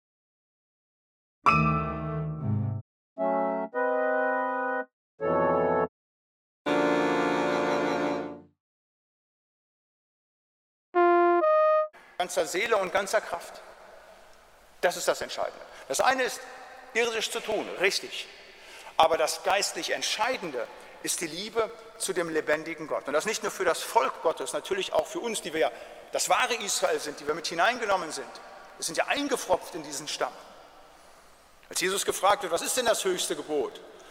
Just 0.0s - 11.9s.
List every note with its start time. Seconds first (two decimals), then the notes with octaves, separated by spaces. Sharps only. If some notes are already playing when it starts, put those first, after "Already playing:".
1.46 D2 D#3 A3 D6 E6 D#7
2.38 G#2 C3
3.19 F#3 A3 C#4 E5
3.74 C4 B4 D#5
5.21 F2 B2 E3 A4 C#5
6.66 F#2 D3 F3 A#3 D4
10.96 F4
11.42 D#5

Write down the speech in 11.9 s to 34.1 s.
ganzer Seele und ganzer Kraft. Das ist das Entscheidende. Das eine ist irdisch zu tun, richtig. Aber das geistlich Entscheidende ist die Liebe zu dem lebendigen Gott. Und das nicht nur für das Volk Gottes, natürlich auch für uns, die wir ja das wahre Israel sind, die wir mit hineingenommen sind. Wir sind ja eingefropft in diesen Stamm. Als Jesus gefragt wird, was ist denn das höchste Gebot?